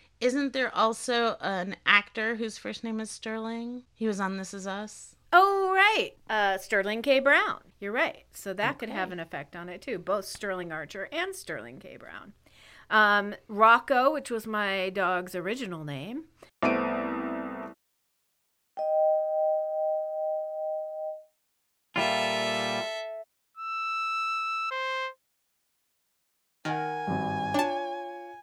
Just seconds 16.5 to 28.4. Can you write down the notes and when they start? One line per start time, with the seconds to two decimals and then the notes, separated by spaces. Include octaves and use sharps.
16.63 C2 A3 B3 C5 D7 D#7
18.77 D#5 G5
21.96 A#2 G3 F4 A4 E5
23.57 E6
24.71 C5
26.65 D#3 A#4 F#5 G#5
27.07 G#1 G2
27.54 D4 F4 C#5 A5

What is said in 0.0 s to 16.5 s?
isn't there also an actor whose first name is Sterling? He was on This Is Us. Oh, right. Uh, Sterling K. Brown. You're right. So that could have an effect on it too. Both Sterling Archer and Sterling K. Brown. Um, Rocco, which was my dog's original name